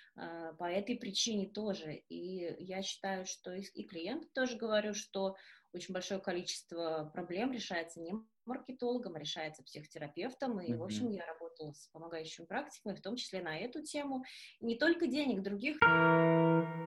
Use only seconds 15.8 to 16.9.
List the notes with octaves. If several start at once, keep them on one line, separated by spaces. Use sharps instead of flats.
E3 A#4